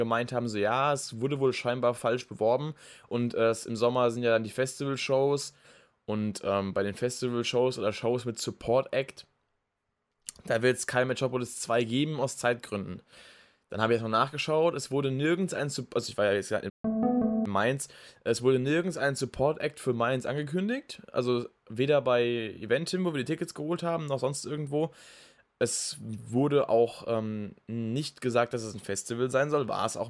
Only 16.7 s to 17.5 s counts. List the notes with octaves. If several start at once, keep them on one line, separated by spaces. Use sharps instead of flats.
A3
B3
A3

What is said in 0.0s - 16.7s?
gemeint haben, so ja, es wurde wohl scheinbar falsch beworben und äh, im Sommer sind ja dann die Festival-Shows und ähm, bei den Festival-Shows oder Shows mit Support-Act, da wird es kein Metropolis 2 geben aus Zeitgründen. Dann habe ich erstmal nachgeschaut, es wurde nirgends ein, also ich war ja jetzt in